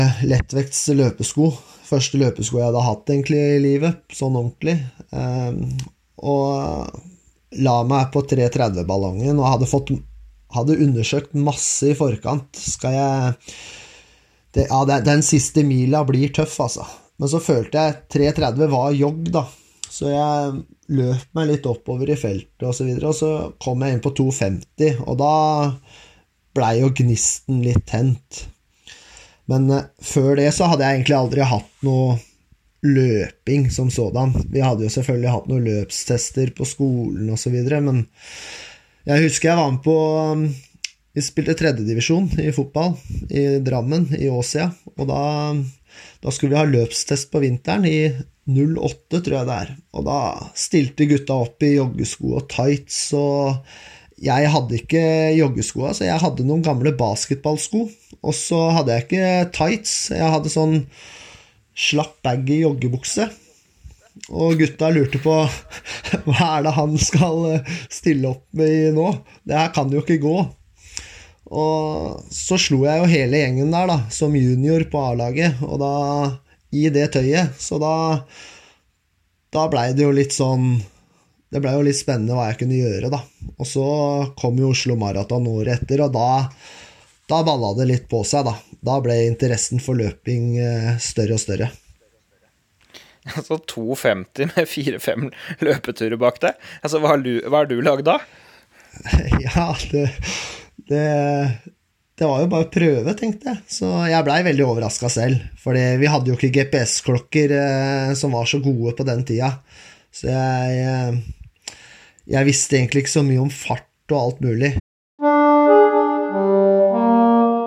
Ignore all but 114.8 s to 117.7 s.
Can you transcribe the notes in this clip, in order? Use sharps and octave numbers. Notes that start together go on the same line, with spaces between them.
D4
G#4
D4
G3
A#3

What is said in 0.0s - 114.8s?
lettvekts løpesko. Første løpesko jeg hadde hatt egentlig i livet, sånn ordentlig. Ehm, og la meg på 330-ballongen og hadde, fått, hadde undersøkt masse i forkant. Skal jeg det, Ja, den siste mila blir tøff, altså. Men så følte jeg 330 var jogg, da. Så jeg løp meg litt oppover i feltet og så og så kom jeg inn på 250, og da blei jo gnisten litt tent. Men eh, før det så hadde jeg egentlig aldri hatt noe løping som sådan. Vi hadde jo selvfølgelig hatt noen løpstester på skolen videre, men jeg husker jeg var med på um, Vi spilte tredjedivisjon i fotball i Drammen, i Åsia, og da, da skulle vi ha løpstest på vinteren i 08, tror jeg det er. Og da stilte gutta opp i joggesko og tights og jeg hadde ikke joggesko, så jeg hadde noen gamle basketballsko. Og så hadde jeg ikke tights, jeg hadde sånn slapp baggy joggebukse. Og gutta lurte på hva er det han skal stille opp med nå? Det her kan jo ikke gå. Og så slo jeg jo hele gjengen der, da, som junior på A-laget, og da i det tøyet. Så da Da blei det jo litt sånn det blei jo litt spennende hva jeg kunne gjøre, da. Og så kom jo Oslo Maraton året etter, og da, da balla det litt på seg, da. Da ble interessen for løping eh, større og større. Altså 2,50 med 4-5 løpeturer bak deg. Altså, hva har du, hva har du lagd da? ja, det, det det var jo bare å prøve, tenkte jeg. Så jeg blei veldig overraska selv. For vi hadde jo ikke GPS-klokker eh, som var så gode på den tida. Så jeg eh, Jeg visste egentlig ikke så mye om fart og alt mulig.